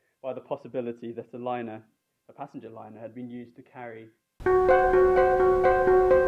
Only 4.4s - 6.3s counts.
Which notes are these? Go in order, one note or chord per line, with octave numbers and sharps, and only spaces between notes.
F#4
C5 F#5
F#4
C5 F#5
F#4
C5 F#5
F#4
C5